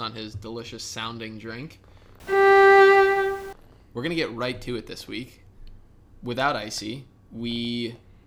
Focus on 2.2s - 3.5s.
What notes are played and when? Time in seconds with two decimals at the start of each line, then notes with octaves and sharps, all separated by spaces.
2.31 G4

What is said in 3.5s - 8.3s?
we're going to get right to it this week. Without Icy, we